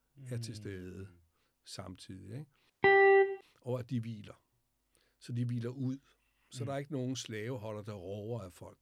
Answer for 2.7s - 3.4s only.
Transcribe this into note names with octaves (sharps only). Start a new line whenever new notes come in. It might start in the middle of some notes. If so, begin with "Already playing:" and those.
G4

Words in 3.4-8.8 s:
og at de hviler. Så de hviler ud. Så Mm. der er ikke nogen slaveholder, der rover af folk.